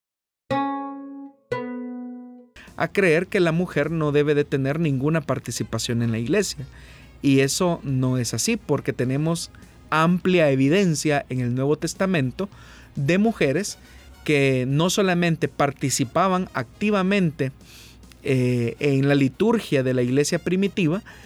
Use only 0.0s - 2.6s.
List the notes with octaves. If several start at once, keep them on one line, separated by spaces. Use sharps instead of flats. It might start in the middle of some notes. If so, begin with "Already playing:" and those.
C#4
B3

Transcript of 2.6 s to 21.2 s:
a creer que la mujer no debe de tener ninguna participación en la iglesia. Y eso no es así porque tenemos amplia evidencia en el Nuevo Testamento de mujeres que no solamente participaban activamente eh, en la liturgia de la iglesia primitiva,